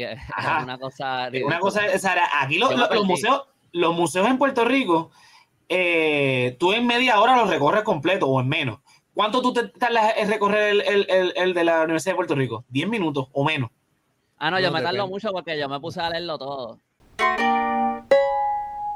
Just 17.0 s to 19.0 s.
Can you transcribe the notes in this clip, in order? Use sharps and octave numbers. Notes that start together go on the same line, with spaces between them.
A3 F#4 C6
A#3 D4 A#4 D5 G5
C#5 G#5 B5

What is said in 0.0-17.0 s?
Es Ajá. una cosa. Eh, Una cosa, o sea, aquí lo- Yo lo- los, museos, los museos en Puerto Rico, eh, tú en media hora los recorres completo o en menos. ¿Cuánto tú te tardas en recorrer el, el- el- el de la Universidad de Puerto Rico? ¿10 minutos o menos? Ah, no, yo No, me tardo mucho porque yo me puse a leerlo todo.